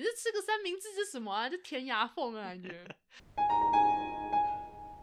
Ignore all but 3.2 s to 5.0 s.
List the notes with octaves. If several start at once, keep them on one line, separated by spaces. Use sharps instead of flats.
G#5
A#5
A#5
G#5
G#5